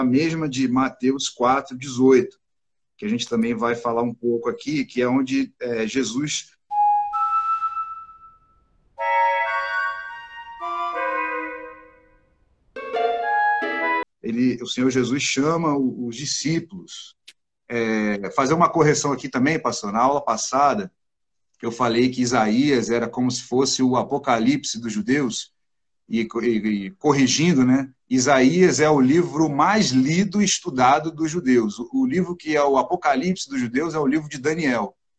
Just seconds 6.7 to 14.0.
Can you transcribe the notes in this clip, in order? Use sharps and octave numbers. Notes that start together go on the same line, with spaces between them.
G#5
E6
C#5 E5 G#5 A#5
A#5 C#6 F#6 G6
A#5
F4 B5 D6
D#4 B4 C5
C5 C#5
A#4 D5 F5
G#5
E4 G#4 D5 E5
B4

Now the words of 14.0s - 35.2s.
ele, o Senhor Jesus chama os discípulos. É, fazer uma correção aqui também, pastor, na aula passada, eu falei que Isaías era como se fosse o apocalipse dos judeus, e, e, e corrigindo, né? Isaías é o livro mais lido e estudado dos judeus. O livro que é o Apocalipse dos judeus é o livro de Daniel,